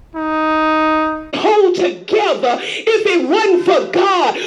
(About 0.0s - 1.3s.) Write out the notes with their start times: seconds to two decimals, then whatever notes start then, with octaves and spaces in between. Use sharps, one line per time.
0.15 D#4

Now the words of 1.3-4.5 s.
hold together if it wasn't for God.